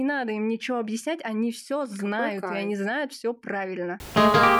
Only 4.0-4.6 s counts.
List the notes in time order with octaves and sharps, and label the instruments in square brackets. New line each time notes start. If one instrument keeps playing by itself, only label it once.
[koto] G#3 [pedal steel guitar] A3
[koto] G#3 A#3
[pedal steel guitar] G4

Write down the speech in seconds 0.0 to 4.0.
надо им ничего объяснять, они все знают, и они знают все правильно.